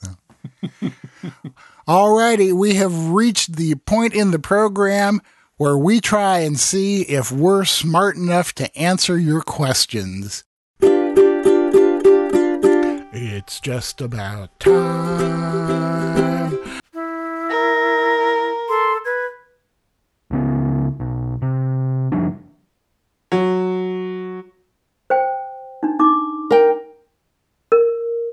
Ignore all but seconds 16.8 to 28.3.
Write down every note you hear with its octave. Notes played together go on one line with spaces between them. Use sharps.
E4
A#4 A#6
A4 C6
B4 G#6
C#2 C#3 B3
B1
C3
F#1 F3 G3 D4
F#3
C5 G5
D4 D#4
D#4 D6
A#4 G5
A#4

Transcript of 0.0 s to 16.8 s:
So. Alrighty, we have reached the point in the program where we try and see if we're smart enough to answer your questions. It's just about time.